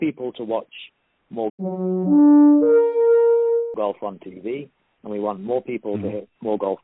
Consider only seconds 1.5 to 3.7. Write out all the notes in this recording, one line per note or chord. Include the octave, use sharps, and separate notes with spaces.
F#3
D4
A#4